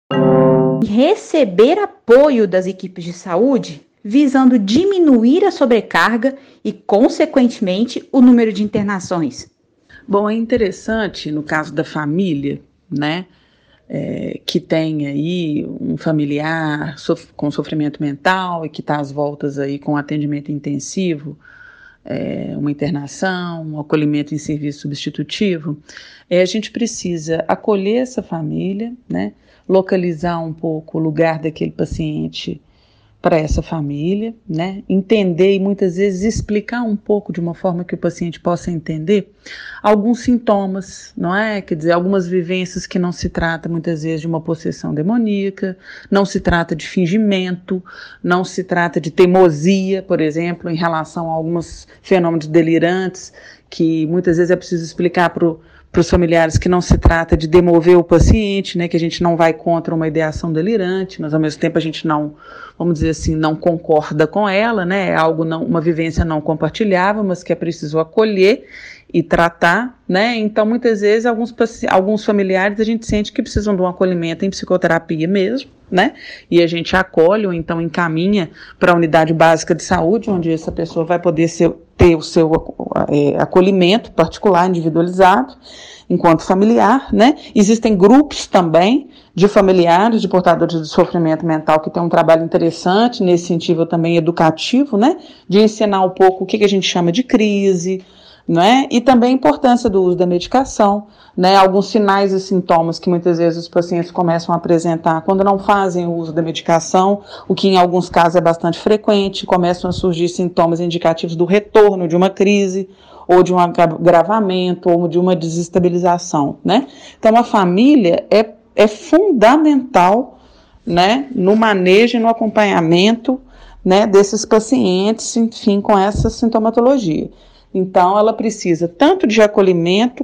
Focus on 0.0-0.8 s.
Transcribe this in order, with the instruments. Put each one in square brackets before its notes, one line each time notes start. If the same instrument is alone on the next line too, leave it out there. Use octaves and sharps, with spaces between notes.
[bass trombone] C3 [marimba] D#3 G3 B3 [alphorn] C4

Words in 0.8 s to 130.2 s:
receber apoio das equipes de saúde visando diminuir a sobrecarga e, consequentemente, o número de internações? Bom, é interessante no caso da família, né? É, que tem aí um familiar sof com sofrimento mental e que está às voltas aí com atendimento intensivo, é, uma internação, um acolhimento em serviço substitutivo, é, a gente precisa acolher essa família, né, localizar um pouco o lugar daquele paciente para essa família, né? Entender e muitas vezes explicar um pouco de uma forma que o paciente possa entender alguns sintomas, não é? Quer dizer, algumas vivências que não se trata muitas vezes de uma possessão demoníaca, não se trata de fingimento, não se trata de teimosia, por exemplo, em relação a alguns fenômenos delirantes que muitas vezes é preciso explicar para o para os familiares que não se trata de demover o paciente, né, que a gente não vai contra uma ideação delirante, mas ao mesmo tempo a gente não, vamos dizer assim, não concorda com ela, né, é algo não, uma vivência não compartilhável, mas que é preciso acolher e tratar, né? Então, muitas vezes, alguns, alguns familiares a gente sente que precisam de um acolhimento em psicoterapia mesmo, né? E a gente acolhe ou então encaminha para a unidade básica de saúde, onde essa pessoa vai poder ser, ter o seu é, acolhimento particular, individualizado, enquanto familiar, né? Existem grupos também de familiares de portadores de sofrimento mental que tem um trabalho interessante nesse sentido também educativo, né? De ensinar um pouco o que, que a gente chama de crise, né? E também a importância do uso da medicação, né? Alguns sinais e sintomas que muitas vezes os pacientes começam a apresentar quando não fazem o uso da medicação, o que em alguns casos é bastante frequente, começam a surgir sintomas indicativos do retorno de uma crise ou de um agravamento ou de uma desestabilização, né? Então a família é, é fundamental, né, no manejo e no acompanhamento, né, desses pacientes, enfim, com essa sintomatologia. Então, ela precisa tanto de acolhimento